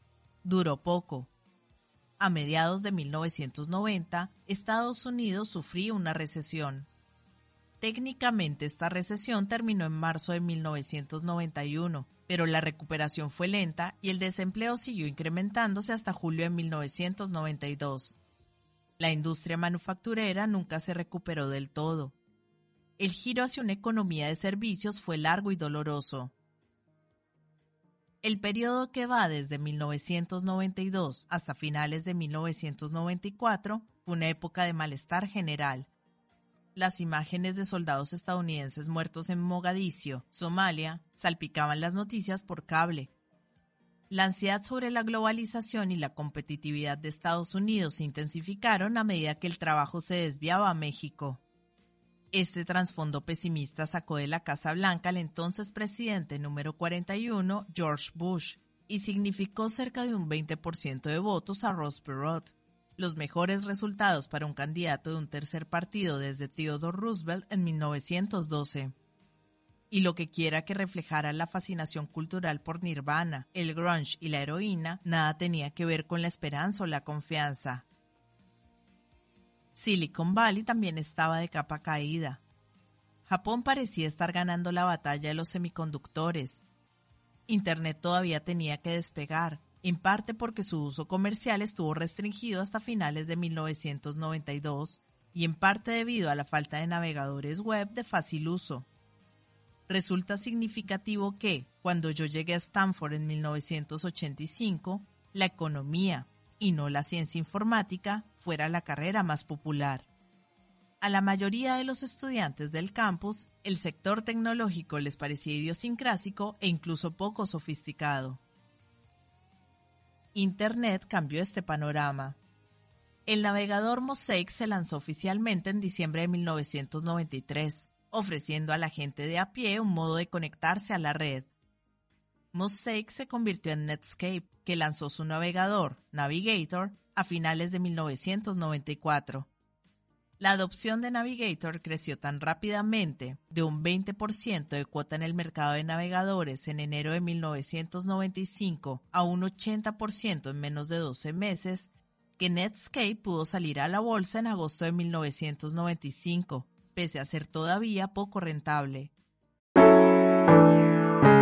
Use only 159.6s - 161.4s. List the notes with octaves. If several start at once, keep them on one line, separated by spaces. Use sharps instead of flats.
F#3 C#4 E4 A4
E3 A3 D4 A4
C#3 G#3